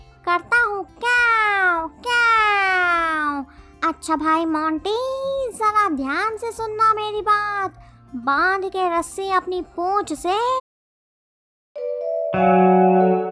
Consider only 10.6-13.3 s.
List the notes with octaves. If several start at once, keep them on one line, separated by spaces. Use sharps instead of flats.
B4 D5
D5 E5
F#3 D5 F5 G#5
A4